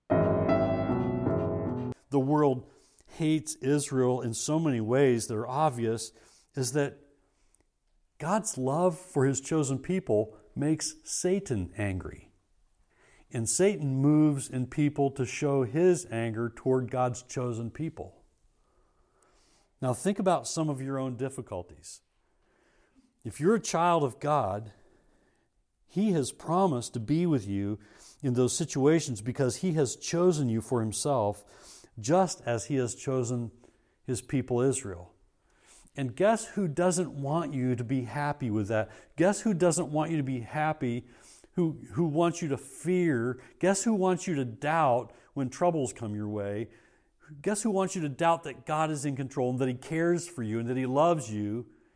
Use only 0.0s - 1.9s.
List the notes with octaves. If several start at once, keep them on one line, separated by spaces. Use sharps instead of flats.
G#1 F#2 E3 G#3 D#5
G#1 F#2 D#3 E5
C#2 B2 F#3
G#1 F#2 E3 G#3
B2 G#3